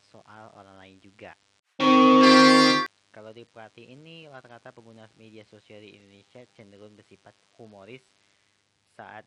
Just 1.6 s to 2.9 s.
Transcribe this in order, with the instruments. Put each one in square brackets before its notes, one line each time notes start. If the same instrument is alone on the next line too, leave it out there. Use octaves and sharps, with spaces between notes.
[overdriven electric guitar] D#3 [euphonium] C4 [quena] C#6
[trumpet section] F4 G4